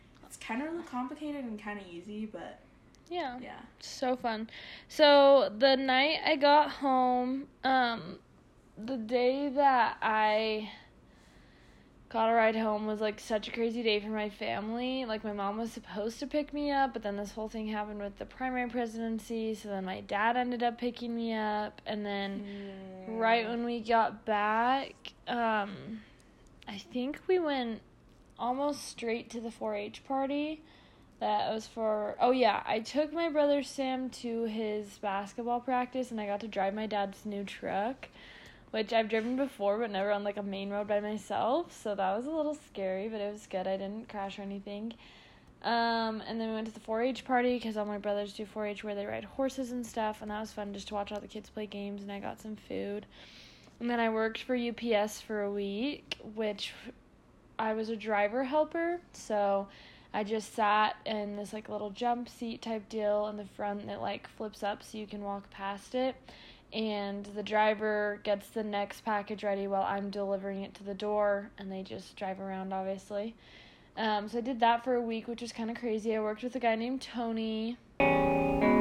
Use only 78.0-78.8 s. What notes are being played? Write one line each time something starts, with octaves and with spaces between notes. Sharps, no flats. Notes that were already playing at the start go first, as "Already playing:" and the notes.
Already playing: E2 C#3 G3 C#4
B2 G#3